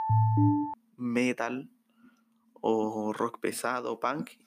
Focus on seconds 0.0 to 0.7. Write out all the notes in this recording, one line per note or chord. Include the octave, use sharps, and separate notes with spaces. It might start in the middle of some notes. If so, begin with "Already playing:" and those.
Already playing: A5
A2
D4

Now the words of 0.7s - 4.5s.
metal o rock pesado, punk,